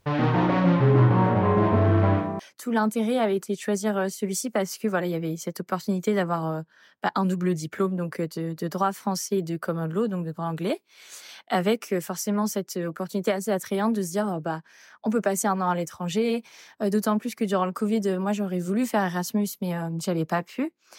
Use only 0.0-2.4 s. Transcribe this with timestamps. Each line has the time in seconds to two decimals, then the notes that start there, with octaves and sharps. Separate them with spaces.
0.06 D3
0.18 B2 D#3
0.34 B1 F3
0.49 F#3 C#4
0.64 F3 C#4
0.80 C3 G#3
0.94 G#2 B2
1.10 A#2 F#3
1.26 F#3
1.35 G#2
1.41 G2 G#3
1.56 G#2 E3
1.72 G2 A3
1.87 E3
2.03 G3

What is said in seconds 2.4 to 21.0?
tout l'intérêt avait été de choisir euh, celui-ci parce que voilà, il y avait cette opportunité d'avoir euh, bah, un double diplôme, donc euh, de, de, droit français et de common law, donc de droit anglais, avec forcément cette opportunité assez attrayante de se dire, bah, on peut passer un an à l'étranger. D'autant plus que durant le Covid, moi, j'aurais voulu faire Erasmus, mais j'avais pas pu.